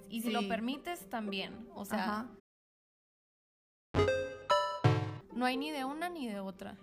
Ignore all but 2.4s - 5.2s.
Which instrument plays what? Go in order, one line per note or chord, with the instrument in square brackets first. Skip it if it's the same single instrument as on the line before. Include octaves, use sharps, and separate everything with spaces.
[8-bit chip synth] G1 F#2 G#4
C5
D5 B5 E6
G#2 B2 D3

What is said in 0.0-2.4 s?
Y si lo permites, también, o sea...